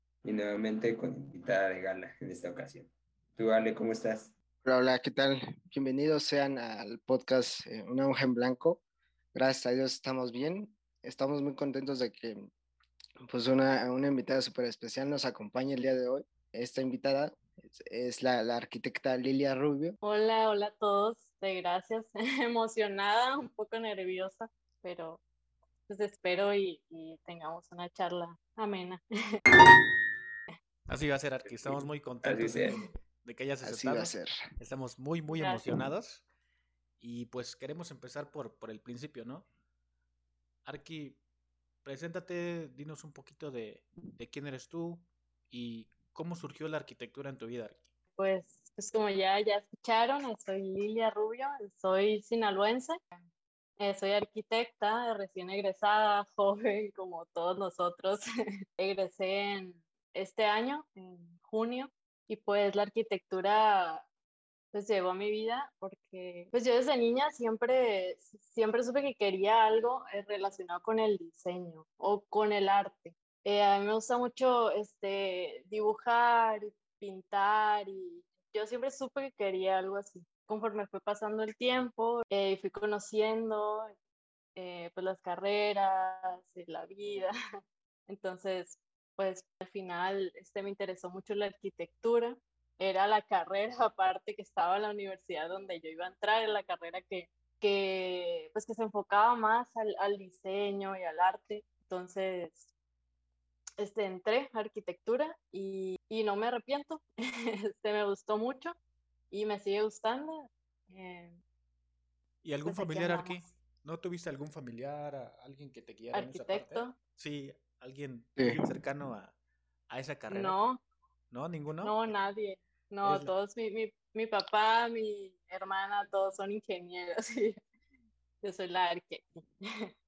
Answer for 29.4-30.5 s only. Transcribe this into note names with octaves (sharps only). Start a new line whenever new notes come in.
C7
A6
A#5
A#6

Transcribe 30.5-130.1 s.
Así va a ser, Arqui. Estamos muy contentos de que hayas aceptado. Así va a ser. Estamos muy, muy Gracias. emocionados. Y pues queremos empezar por, por el principio, ¿no? Arki, preséntate, dinos un poquito de, de, quién eres tú y cómo surgió la arquitectura en tu vida, Arki. Pues, pues como ya, ya escucharon, soy Lilia Rubio, soy sinaloense, eh, soy arquitecta, recién egresada, joven como todos nosotros. Egresé en este año, en junio, y pues la arquitectura pues llegó a mi vida porque pues yo desde niña siempre, siempre supe que quería algo eh, relacionado con el diseño o con el arte. Eh, a mí me gusta mucho este, dibujar, pintar y yo siempre supe que quería algo así. Conforme fue pasando el tiempo, eh, fui conociendo pues las carreras y la vida. Entonces, pues al final este, me interesó mucho la arquitectura era la carrera aparte que estaba en la universidad donde yo iba a entrar, en la carrera que, que, pues que se enfocaba más al, al diseño y al arte. Entonces, este, entré a arquitectura y, y no me arrepiento. Este, me gustó mucho y me sigue gustando. Eh, ¿Y algún pues familiar aquí? ¿No tuviste algún familiar, alguien que te guiara ¿Arquitecto? en esa parte? Sí, alguien, sí. alguien cercano a, a, esa carrera. No. ¿No? ¿Ninguno? No, nadie. No, es... todos, mi, mi, mi, papá, mi hermana, todos son ingenieros. Y yo soy la arquitecta.